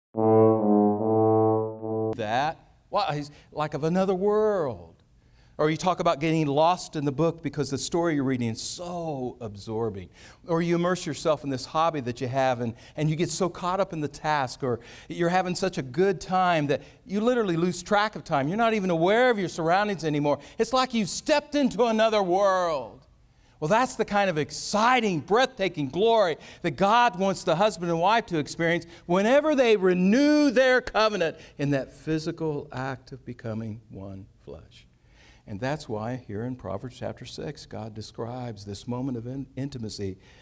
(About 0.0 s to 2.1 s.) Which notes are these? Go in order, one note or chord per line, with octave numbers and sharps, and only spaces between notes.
A2
G#2
A2
A2